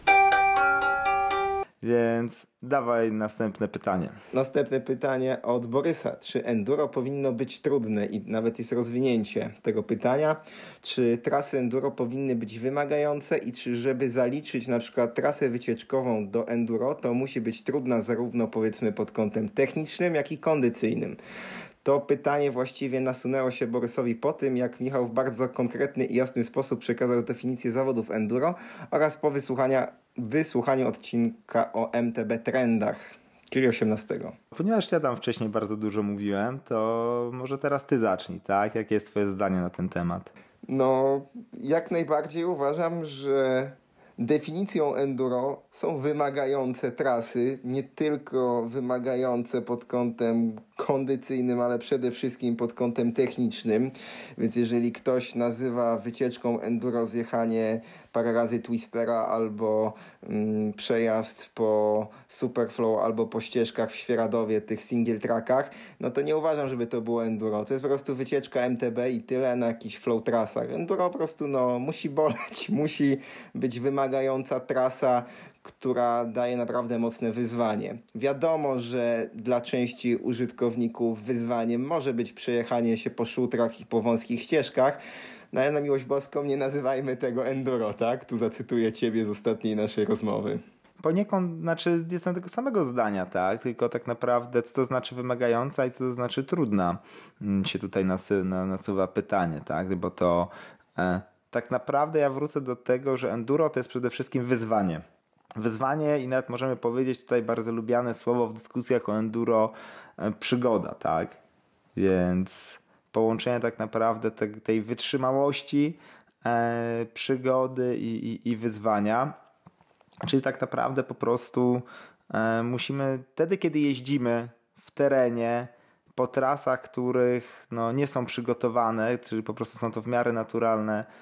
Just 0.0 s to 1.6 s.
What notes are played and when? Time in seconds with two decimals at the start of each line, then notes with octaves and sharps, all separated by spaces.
0.07 G4 G5
0.32 G4 G5
0.56 C#4
0.81 C#4
1.05 G4
1.31 G4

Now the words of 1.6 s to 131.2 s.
więc dawaj następne pytanie. Następne pytanie od Borysa. Czy enduro powinno być trudne i nawet jest rozwinięcie tego pytania? Czy trasy enduro powinny być wymagające i czy żeby zaliczyć na przykład trasę wycieczkową do enduro, to musi być trudna zarówno powiedzmy pod kątem technicznym, jak i kondycyjnym? To pytanie właściwie nasunęło się Borysowi po tym, jak Michał w bardzo konkretny i jasny sposób przekazał definicję zawodów enduro oraz po wysłuchania, wysłuchaniu odcinka o MTB trendach. Czyli 18. Ponieważ ja tam wcześniej bardzo dużo mówiłem, to może teraz ty zacznij, tak? Jakie jest twoje zdanie na ten temat? No, jak najbardziej uważam, że definicją enduro są wymagające trasy, nie tylko wymagające pod kątem kondycyjnym, ale przede wszystkim pod kątem technicznym. Więc jeżeli ktoś nazywa wycieczką enduro zjechanie parę razy twistera albo mm, przejazd po Superflow albo po ścieżkach w Świeradowie, tych single trackach, no to nie uważam, żeby to było enduro. To jest po prostu wycieczka MTB i tyle na jakichś flow trasach. Enduro po prostu no, musi boleć, musi być wymagająca trasa, która daje naprawdę mocne wyzwanie. Wiadomo, że dla części użytkowników wyzwaniem może być przejechanie się po szutrach i po wąskich ścieżkach, no ale na miłość boską nie nazywajmy tego enduro, tak? Tu zacytuję ciebie z ostatniej naszej rozmowy poniekąd, znaczy jestem tego samego zdania, tak? Tylko tak naprawdę co to znaczy wymagająca i co to znaczy trudna mm, się tutaj nasuwa pytanie, tak? Bo to e, tak naprawdę ja wrócę do tego, że enduro to jest przede wszystkim wyzwanie. Wyzwanie i nawet możemy powiedzieć tutaj bardzo lubiane słowo w dyskusjach o enduro e, przygoda, tak? Więc połączenie tak naprawdę te, tej wytrzymałości, e, przygody i, i, i wyzwania Czyli tak naprawdę po prostu e, musimy wtedy, kiedy jeździmy w terenie, po trasach, których no, nie są przygotowane, czyli po prostu są to w miarę naturalne,